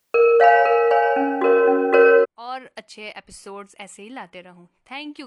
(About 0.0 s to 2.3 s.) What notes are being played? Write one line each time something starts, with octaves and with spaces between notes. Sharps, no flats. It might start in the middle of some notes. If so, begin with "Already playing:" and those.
A#4
C#5 F5 G#5 B5
A#4
C#5 F5 G#5 B5
C#4
F#4 A#4 C#5
C#4
F#4 A#4 C#5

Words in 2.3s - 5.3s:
और अच्छे एपिसोड्स ऐसे ही लाते रहूँ थैंक यू